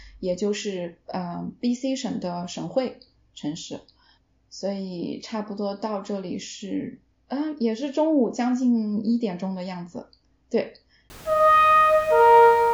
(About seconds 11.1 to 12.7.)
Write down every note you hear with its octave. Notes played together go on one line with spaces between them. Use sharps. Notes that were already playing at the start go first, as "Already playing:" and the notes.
D#5
A#4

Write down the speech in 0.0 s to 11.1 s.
也就是嗯 B C 省的省会 城市，所以差不多到这里是。嗯，也是中午将近一点钟的样子，对，